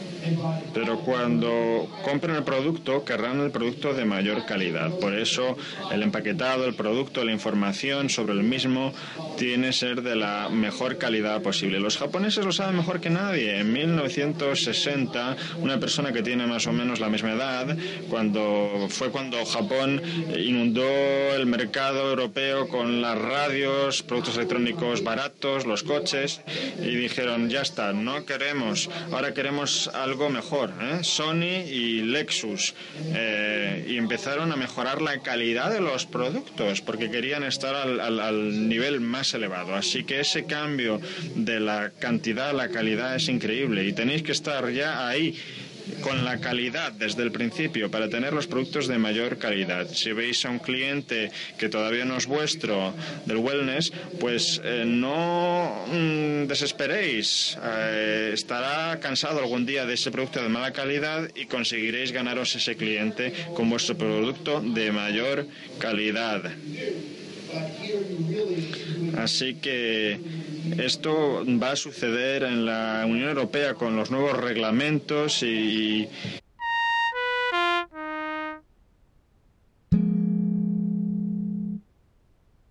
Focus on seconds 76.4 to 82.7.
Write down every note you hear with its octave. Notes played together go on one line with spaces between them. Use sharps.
A#5
B4
F4
D#4
F3 G#3 A#3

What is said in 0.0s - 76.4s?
Pero cuando compren el producto, querrán el producto de mayor calidad. Por eso el empaquetado, el producto, la información sobre el mismo tiene que ser de la mejor calidad posible. Los japoneses lo saben mejor que nadie. En 1960, una persona que tiene más o menos la misma edad, cuando fue cuando Japón inundó el mercado europeo con las radios, productos electrónicos baratos, los coches, y dijeron, ya está, no queremos, ahora queremos algo algo mejor, ¿eh? Sony y Lexus, eh, y empezaron a mejorar la calidad de los productos porque querían estar al, al, al, nivel más elevado. Así que ese cambio de la cantidad a la calidad es increíble y tenéis que estar ya ahí con la calidad desde el principio para tener los productos de mayor calidad. Si veis a un cliente que todavía no es vuestro del wellness, pues eh, no mm, desesperéis. Eh, estará cansado algún día de ese producto de mala calidad y conseguiréis ganaros ese cliente con vuestro producto de mayor calidad. Así que esto va a suceder en la Unión Europea con los nuevos reglamentos y